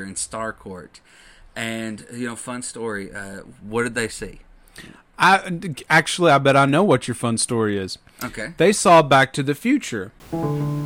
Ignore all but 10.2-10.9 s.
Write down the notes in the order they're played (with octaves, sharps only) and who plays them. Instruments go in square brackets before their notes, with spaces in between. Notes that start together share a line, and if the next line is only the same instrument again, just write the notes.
[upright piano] E3
D3
D3